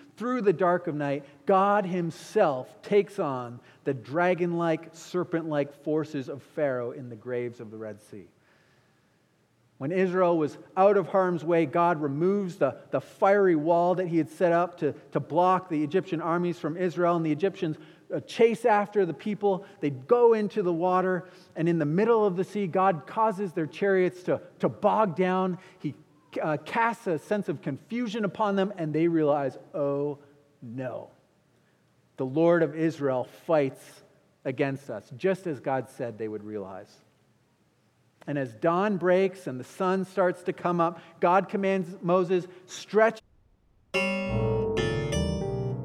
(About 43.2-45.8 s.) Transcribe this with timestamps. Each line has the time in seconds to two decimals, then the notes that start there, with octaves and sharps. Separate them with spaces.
43.94 G3 B3 C#5
44.27 A#1 G#2 D3 D#3 A3
44.77 G#1 F#2 A#2 C#3 A6
45.12 D#2 E3 G3 D5
45.41 B1 C#3 G4